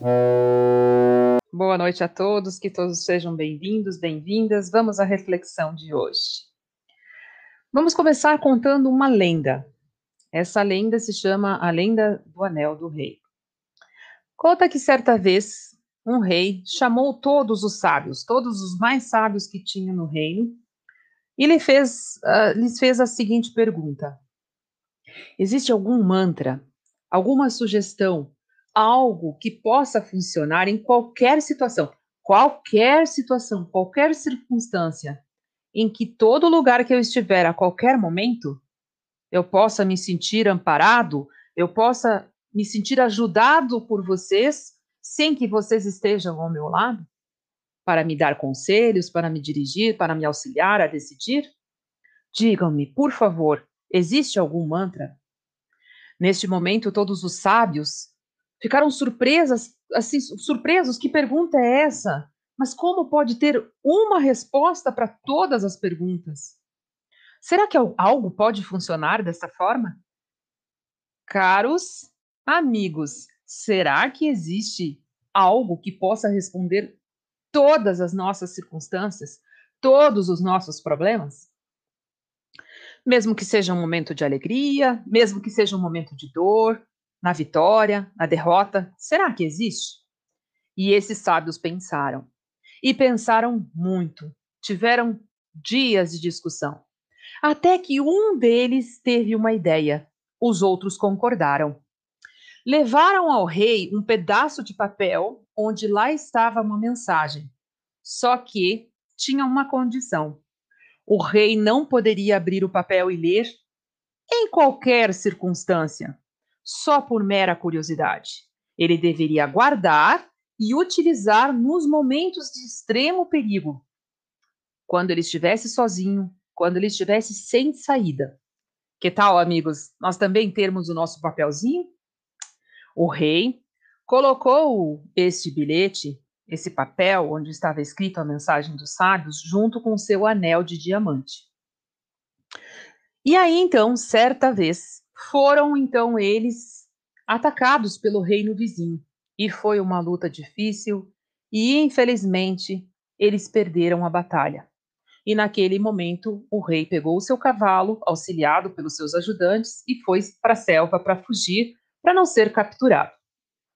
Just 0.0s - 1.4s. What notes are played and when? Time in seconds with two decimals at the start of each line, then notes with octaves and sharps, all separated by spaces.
0.02 B2